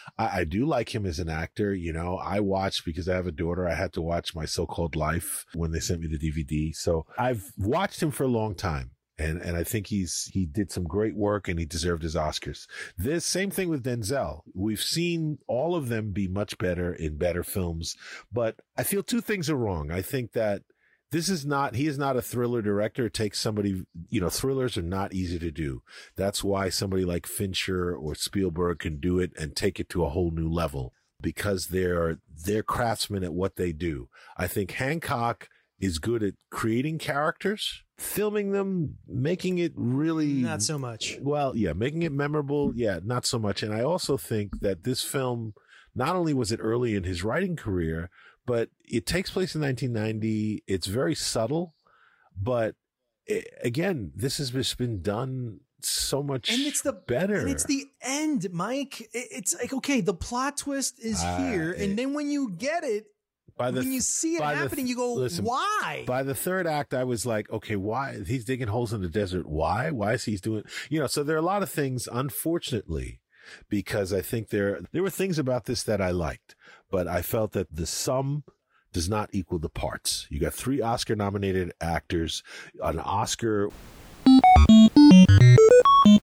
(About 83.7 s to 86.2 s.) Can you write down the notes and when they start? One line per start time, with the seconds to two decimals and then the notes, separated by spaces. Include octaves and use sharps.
84.26 C4
84.44 F#5
84.56 D2
84.69 A3
84.97 D4
85.11 F#3
85.29 G2
85.41 B2
85.58 A4
85.71 B4
85.85 C#6
86.05 G#3